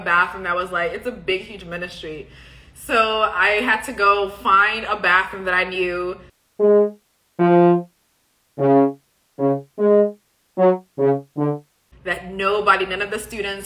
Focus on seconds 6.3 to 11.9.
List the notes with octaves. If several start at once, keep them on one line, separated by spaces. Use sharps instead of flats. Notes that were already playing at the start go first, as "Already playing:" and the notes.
G#3
F3
C#3
C#3
G#3
F#3
C#3
D3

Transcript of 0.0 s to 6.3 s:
bathroom that was like it's a big huge ministry. So I had to go find a bathroom that I knew